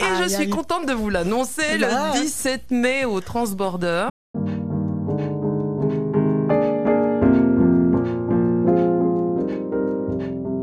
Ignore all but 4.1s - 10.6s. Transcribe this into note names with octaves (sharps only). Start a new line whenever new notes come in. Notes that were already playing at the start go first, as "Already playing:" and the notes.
G2 D#3 A#3
G2 D#3 A#3
D3 G#3 D#4
D3 G#3 D#4
C3 D#3 G#3
C3 D#3 G#3
A#3 D4 G#4 D5
A#3 D4 G#4 D5
F2 C3 F3 A#3
F2 C3 F3 A#3
A#2 F3 A#3
A#2 F3 A#3
F3 G#3 C4 F4 G#4
F3 G#3 C4 F4 G#4
G3 C4 D#4 A#4
G3 C4 D#4 A#4
F2 C3 G3
C3 G3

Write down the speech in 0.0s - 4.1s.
Et ah, je suis contente de vous l'annoncer le 17 mai au Transborder.